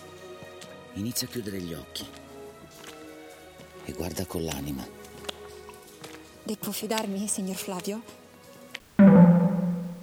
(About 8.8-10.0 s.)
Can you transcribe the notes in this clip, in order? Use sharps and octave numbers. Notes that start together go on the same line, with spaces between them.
G3
E3
F3